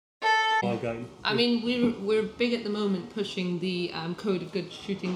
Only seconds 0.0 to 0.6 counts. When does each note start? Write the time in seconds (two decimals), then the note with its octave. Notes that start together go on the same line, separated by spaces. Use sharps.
0.21 A4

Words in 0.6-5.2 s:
Wild game. I mean, we're, we're big at the moment pushing the um, code of good shooting